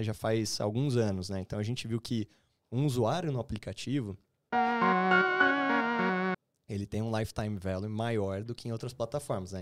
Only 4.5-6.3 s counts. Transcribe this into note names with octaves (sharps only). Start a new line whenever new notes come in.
A#3 F#5
F#3 C6
F#4 F6
C#4 F#6
A#3
F#3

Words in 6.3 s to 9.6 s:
ele tem um lifetime value maior do que em outras plataformas, né?